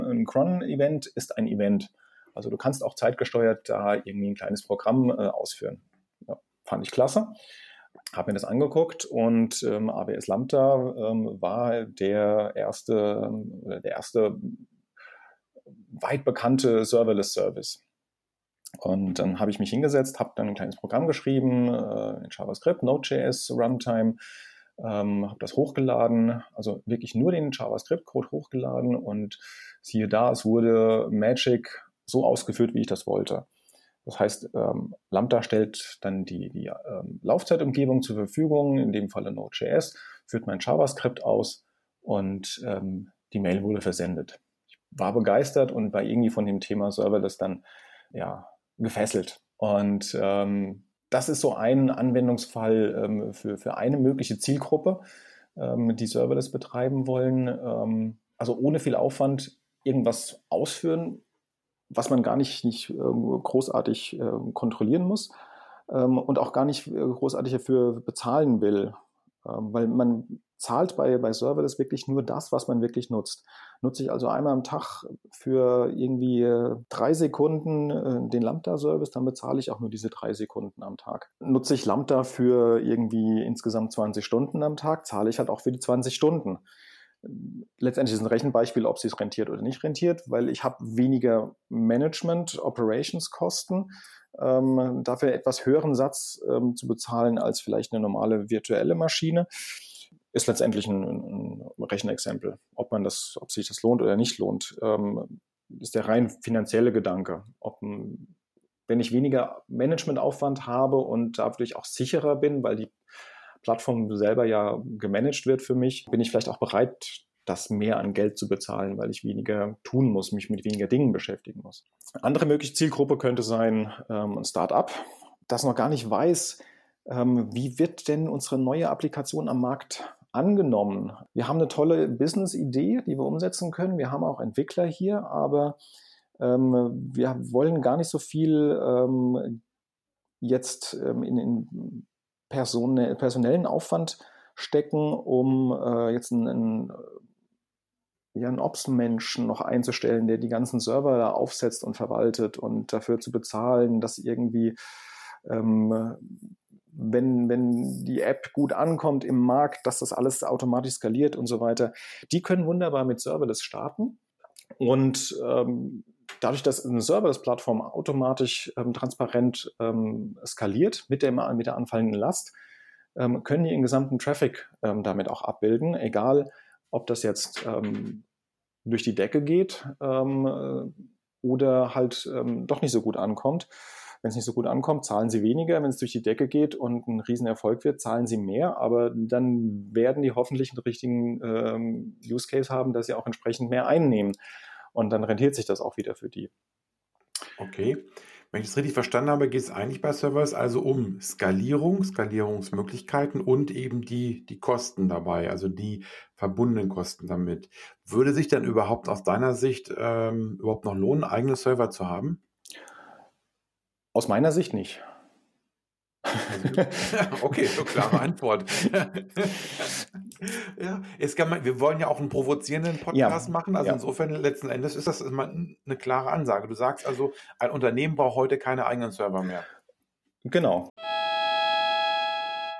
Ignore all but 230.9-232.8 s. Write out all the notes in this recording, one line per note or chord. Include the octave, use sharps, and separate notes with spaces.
E5 G#5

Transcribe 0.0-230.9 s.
ein Cron-Event ist ein Event. Also du kannst auch zeitgesteuert da irgendwie ein kleines Programm äh, ausführen. Ja, fand ich klasse. Habe mir das angeguckt und ähm, AWS Lambda ähm, war der erste, der erste weit bekannte Serverless Service. Und dann habe ich mich hingesetzt, habe dann ein kleines Programm geschrieben äh, in JavaScript, Node.js, Runtime, ähm, habe das hochgeladen, also wirklich nur den JavaScript-Code hochgeladen und siehe da, es wurde Magic so ausgeführt, wie ich das wollte. Das heißt, ähm, Lambda stellt dann die, die ähm, Laufzeitumgebung zur Verfügung, in dem Falle Node.js, führt mein JavaScript aus und ähm, die Mail wurde versendet. Ich war begeistert und war irgendwie von dem Thema Serverless dann ja gefesselt. Und ähm, das ist so ein Anwendungsfall ähm, für, für eine mögliche Zielgruppe, ähm, die Serverless betreiben wollen. Ähm, also ohne viel Aufwand irgendwas ausführen, was man gar nicht, nicht äh, großartig äh, kontrollieren muss ähm, und auch gar nicht äh, großartig dafür bezahlen will. Ähm, weil man zahlt bei, bei Serverless wirklich nur das, was man wirklich nutzt. Nutze ich also einmal am Tag für irgendwie äh, drei Sekunden äh, den Lambda-Service, dann bezahle ich auch nur diese drei Sekunden am Tag. Nutze ich Lambda für irgendwie insgesamt 20 Stunden am Tag, zahle ich halt auch für die 20 Stunden. Letztendlich ist ein Rechenbeispiel, ob sie es rentiert oder nicht rentiert, weil ich habe weniger Management, Operations-Kosten, ähm, dafür etwas höheren Satz ähm, zu bezahlen als vielleicht eine normale virtuelle Maschine ist letztendlich ein, ein Rechenexempel. Ob man das, ob sich das lohnt oder nicht lohnt, ähm, ist der rein finanzielle Gedanke. Ob, wenn ich weniger Managementaufwand habe und dadurch auch sicherer bin, weil die Plattform selber ja gemanagt wird für mich, bin ich vielleicht auch bereit, das mehr an Geld zu bezahlen, weil ich weniger tun muss, mich mit weniger Dingen beschäftigen muss. Andere mögliche Zielgruppe könnte sein ähm, ein Startup, das noch gar nicht weiß, ähm, wie wird denn unsere neue Applikation am Markt angenommen. Wir haben eine tolle Business-Idee, die wir umsetzen können. Wir haben auch Entwickler hier, aber ähm, wir wollen gar nicht so viel ähm, jetzt ähm, in, in Person, personellen Aufwand stecken, um äh, jetzt einen, ja, einen Ops-Menschen noch einzustellen, der die ganzen Server da aufsetzt und verwaltet und dafür zu bezahlen, dass irgendwie ähm, wenn, wenn die App gut ankommt im Markt, dass das alles automatisch skaliert und so weiter. Die können wunderbar mit Serverless starten. Und ähm, dadurch, dass eine Serverless-Plattform automatisch ähm, transparent ähm, skaliert mit der, mit der anfallenden Last, ähm, können die den gesamten Traffic ähm, damit auch abbilden, egal ob das jetzt ähm, durch die Decke geht ähm, äh, oder halt doch nicht so gut ankommt. Wenn es nicht so gut ankommt, zahlen sie weniger. Wenn es durch die Decke geht und ein Riesenerfolg wird, zahlen sie mehr. Aber dann werden die hoffentlich einen richtigen Use Case haben, dass sie auch entsprechend mehr einnehmen. Und dann rentiert sich das auch wieder für die. Okay. Wenn ich das richtig verstanden habe, geht es eigentlich bei Servers also um Skalierung, Skalierungsmöglichkeiten und eben die, die Kosten dabei, also die verbundenen Kosten damit. Würde sich dann überhaupt aus deiner Sicht ähm, überhaupt noch lohnen, eigene Server zu haben? Aus meiner Sicht nicht. okay, so klare Antwort. ja, jetzt kann man, wir wollen ja auch einen provozierenden Podcast ja, machen. Also ja. insofern letzten Endes ist das immer eine klare Ansage. Du sagst also, ein Unternehmen braucht heute keine eigenen Server mehr. Genau,